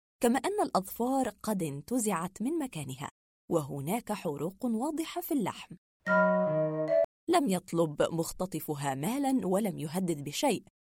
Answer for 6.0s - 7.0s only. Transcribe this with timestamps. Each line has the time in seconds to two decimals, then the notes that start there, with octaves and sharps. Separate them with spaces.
6.07 F#3 D#5 B5 F6 A#6
6.47 D#3
6.88 D5 E5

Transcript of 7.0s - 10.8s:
لم يطلب مختطفها مالا ولم يهدد بشيء